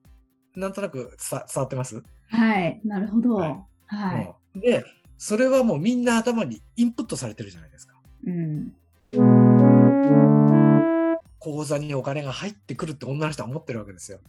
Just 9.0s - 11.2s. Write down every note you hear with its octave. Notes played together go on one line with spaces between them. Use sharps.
B2 G#3 B3
C#4
D3 A3
E4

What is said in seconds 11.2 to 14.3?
口座にお金が入ってくるって女の人は思ってるわけですよ。